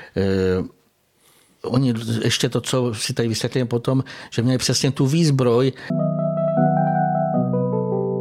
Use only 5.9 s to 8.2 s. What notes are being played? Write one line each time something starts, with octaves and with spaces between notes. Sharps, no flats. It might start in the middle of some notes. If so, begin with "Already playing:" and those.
Already playing: D#3 F#3 B3 E5
D#5
E5
E5
E5
D#3 F#3 B3 F#5
G5
G5
F#5
E5
C3 F#3 B3 D#5
B4
A4
G4